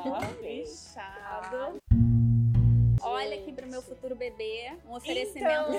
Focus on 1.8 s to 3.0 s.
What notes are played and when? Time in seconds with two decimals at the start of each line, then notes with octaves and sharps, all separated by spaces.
1.91 A#2
2.54 A#1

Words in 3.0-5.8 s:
Olha aqui pro meu futuro bebê, um oferecimento Então.